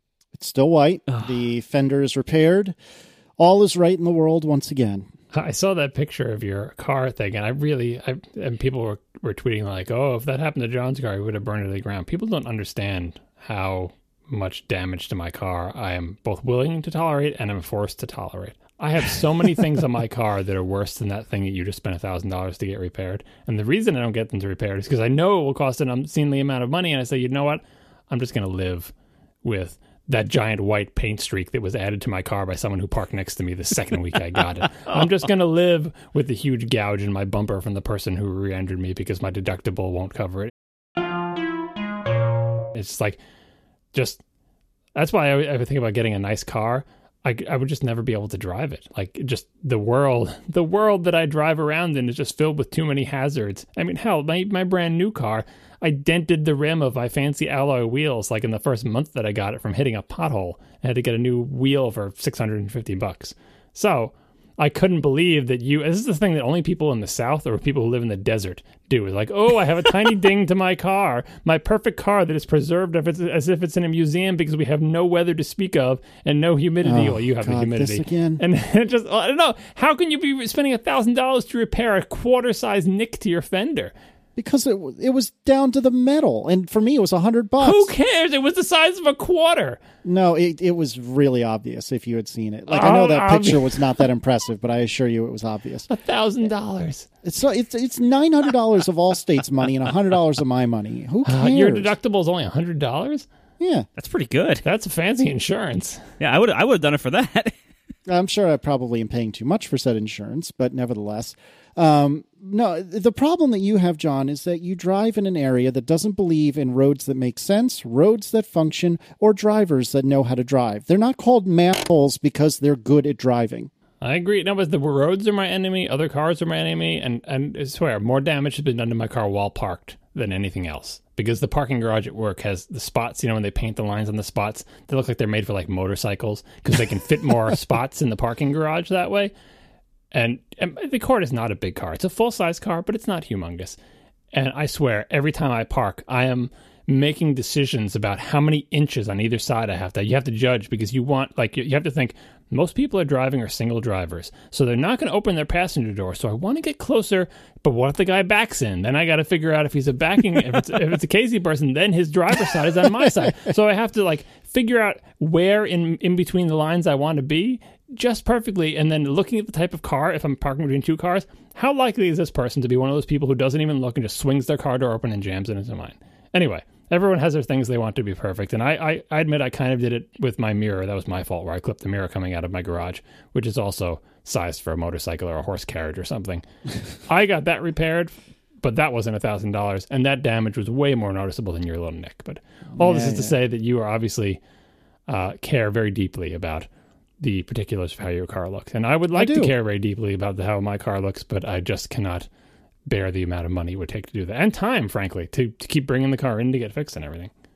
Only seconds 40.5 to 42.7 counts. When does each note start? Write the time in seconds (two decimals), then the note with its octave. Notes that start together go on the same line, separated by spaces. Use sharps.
40.97 F3 F4
41.36 E4
41.76 G#3
42.06 A#2 C#5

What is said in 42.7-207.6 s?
It's like, just that's why I, I think about getting a nice car. I, I would just never be able to drive it. Like just the world, the world that I drive around in is just filled with too many hazards. I mean, hell, my my brand new car, I dented the rim of my fancy alloy wheels like in the first month that I got it from hitting a pothole. I had to get a new wheel for six hundred and fifty bucks. So I couldn't believe that you. This is the thing that only people in the South or people who live in the desert do. Is like, oh, I have a tiny ding to my car, my perfect car that is preserved if it's, as if it's in a museum because we have no weather to speak of and no humidity. Oh, well, you have the God, humidity this again? and it just oh, I don't know. How can you be spending a thousand dollars to repair a quarter size nick to your fender? Because it, it was down to the metal. And for me, it was a hundred bucks. Who cares? It was the size of a quarter. No, it, it was really obvious if you had seen it. Like, I know Oh, that obvi- picture was not that impressive, but I assure you it was obvious. A thousand dollars. It's so it's it's nine hundred dollars of Allstate's money and hundred dollars of my money. Who cares? Uh, your deductible is only a hundred dollars. yeah, That's pretty good. That's a fancy insurance. Yeah, I would I would have done it for that. I'm sure I probably am paying too much for said insurance, but nevertheless, um, no. The problem that you have, John, is that you drive in an area that doesn't believe in roads that make sense, roads that function, or drivers that know how to drive. They're not called manholes because they're good at driving. I agree. No, but the roads are my enemy. Other cars are my enemy, and and I swear more damage has been done to my car while parked than anything else. Because the parking garage at work has the spots. You know, when they paint the lines on the spots, they look like they're made for like motorcycles because they can fit more spots in the parking garage that way. And, and the Accord is not a big car. It's a full size car, but it's not humongous. And I swear, every time I park, I am making decisions about how many inches on either side I have to. You have to judge because you want, like, you have to think most people are driving are single drivers. So they're not going to open their passenger door. So I want to get closer. But what if the guy backs in? Then I got to figure out if he's a backing, if it's, if it's a Casey person, then his driver's side is on my side. So I have to, like, figure out where in, in between the lines I want to be just perfectly and then looking at the type of car if i'm parking between two cars how likely is this person to be one of those people who doesn't even look and just swings their car door open and jams it into mine anyway Everyone has their things they want to be perfect, and I, I, I admit I kind of did it with my mirror. That was my fault, where I clipped the mirror coming out of my garage, which is also sized for a motorcycle or a horse carriage or something. I got that repaired, but that wasn't a thousand dollars, and that damage was way more noticeable than your little nick. But all this Yeah, is to say that you are obviously uh, care very deeply about the particulars of how your car looks, and I would like to care very deeply about the, how my car looks, but I just cannot bear the amount of money it would take to do that, and time, frankly, to to keep bringing the car in to get fixed and everything.